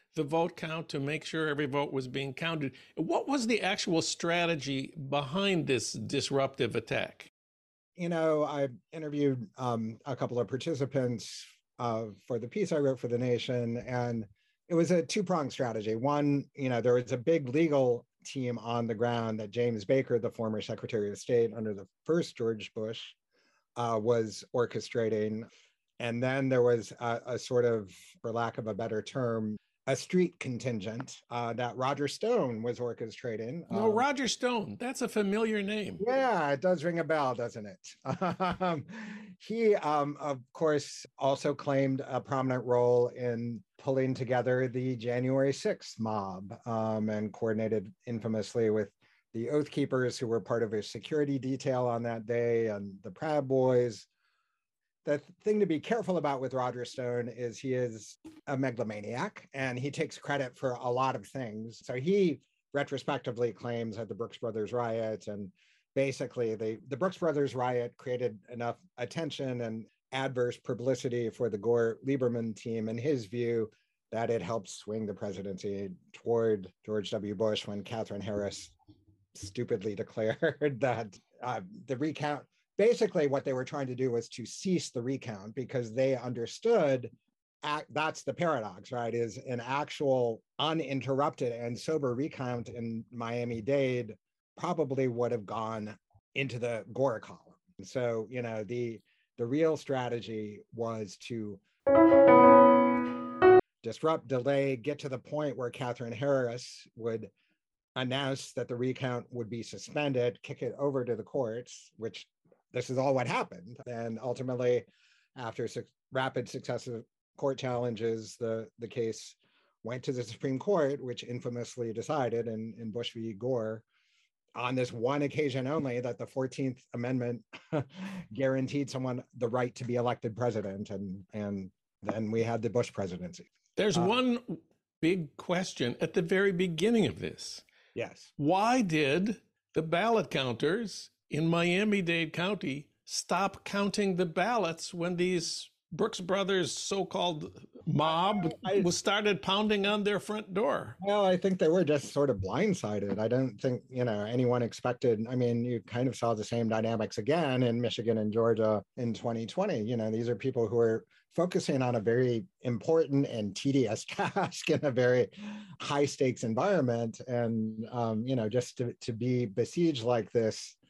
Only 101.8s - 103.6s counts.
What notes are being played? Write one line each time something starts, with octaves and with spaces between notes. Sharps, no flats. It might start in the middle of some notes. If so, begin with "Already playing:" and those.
C#4
E4
C#4
B3
C#4
F#4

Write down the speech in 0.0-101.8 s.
the vote count to make sure every vote was being counted. What was the actual strategy behind this disruptive attack? You know, I interviewed um, a couple of participants uh, for the piece I wrote for the Nation, and it was a two pronged strategy. One, you know, there was a big legal team on the ground that James Baker, the former Secretary of State under the first George Bush, uh, was orchestrating. And then there was a, a, sort of, for lack of a better term, a street contingent uh, that Roger Stone was orchestrating. No, um, Roger Stone. That's a familiar name. Yeah, it does ring a bell, doesn't it? um, he, um, of course, also claimed a prominent role in pulling together the January 6th mob um, and coordinated infamously with the Oath Keepers, who were part of a security detail on that day, and the Proud Boys the thing to be careful about with Roger Stone is he is a megalomaniac and he takes credit for a lot of things. So he retrospectively claims that the Brooks Brothers riot and basically the, the Brooks Brothers riot created enough attention and adverse publicity for the Gore Lieberman team, in his view, that it helped swing the presidency toward George W. Bush when Katherine Harris stupidly declared that uh, the recount basically what they were trying to do was to cease the recount because they understood that's the paradox right is an actual uninterrupted and sober recount in miami-dade probably would have gone into the gore column. So you know the the real strategy was to